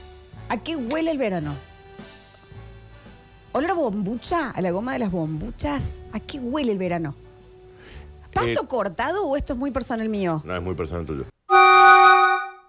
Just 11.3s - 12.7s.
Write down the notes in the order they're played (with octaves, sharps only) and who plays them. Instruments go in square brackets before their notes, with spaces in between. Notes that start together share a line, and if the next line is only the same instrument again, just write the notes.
[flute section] F#4 G5 D#6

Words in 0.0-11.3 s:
¿A qué huele el verano? ¿Olor a bombucha? ¿A la goma de las bombuchas? ¿A qué huele el verano? ¿Pasto Eh, cortado o esto es muy personal mío? No es muy personal tuyo.